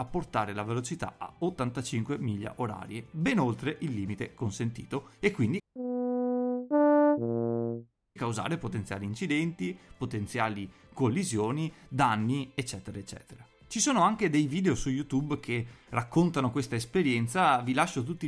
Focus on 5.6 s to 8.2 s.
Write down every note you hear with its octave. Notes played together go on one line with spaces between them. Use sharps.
B3
D4
A#2